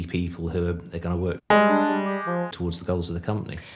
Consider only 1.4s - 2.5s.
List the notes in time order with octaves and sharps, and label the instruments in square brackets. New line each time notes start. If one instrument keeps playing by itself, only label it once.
[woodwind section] G3 [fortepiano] G#3
[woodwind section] D4
G3
G4
F3